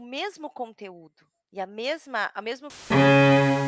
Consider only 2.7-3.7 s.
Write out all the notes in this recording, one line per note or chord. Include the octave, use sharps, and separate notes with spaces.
C#3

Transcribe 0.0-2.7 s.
mesmo conteúdo e a mesma, a mesmo